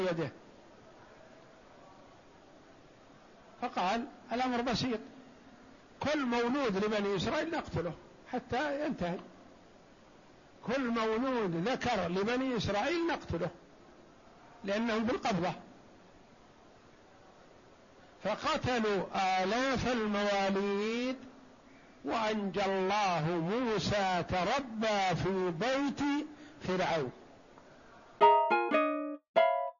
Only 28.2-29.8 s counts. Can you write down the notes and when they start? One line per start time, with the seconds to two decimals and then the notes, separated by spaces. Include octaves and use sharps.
28.21 G#4 D#5 E5 A#5
28.50 F4 A#4 G#5
28.71 D4 C#5 D#5
29.36 C#5 E5 F5 B5